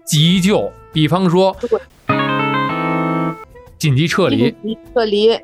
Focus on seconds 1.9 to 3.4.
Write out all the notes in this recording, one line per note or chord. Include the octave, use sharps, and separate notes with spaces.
C#3 G#3 D#4 D#5
C#5
C5
A4
C5
E3 C4 D#4 A4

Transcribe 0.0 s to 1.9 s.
急救，比方说。